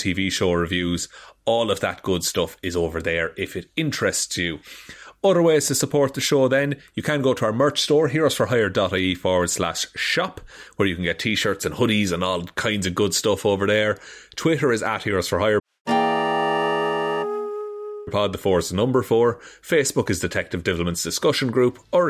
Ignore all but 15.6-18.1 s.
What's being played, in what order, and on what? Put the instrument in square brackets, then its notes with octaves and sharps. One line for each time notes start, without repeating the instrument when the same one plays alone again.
[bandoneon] E3 D5 A#5 [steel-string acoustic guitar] A#3 F5 G5 [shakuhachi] G#4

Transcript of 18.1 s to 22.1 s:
Pod, the four is the number four. Facebook is Detective Divilment's discussion group, or